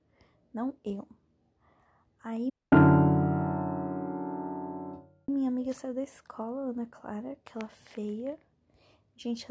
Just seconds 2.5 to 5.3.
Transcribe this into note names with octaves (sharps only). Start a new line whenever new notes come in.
F#2 D3 E4 F6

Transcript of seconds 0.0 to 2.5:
não eu. Aí